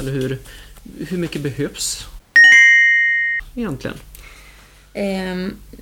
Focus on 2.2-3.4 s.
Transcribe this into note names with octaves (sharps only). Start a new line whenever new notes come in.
A#6
F#7
C7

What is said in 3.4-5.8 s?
egentligen? Ehm,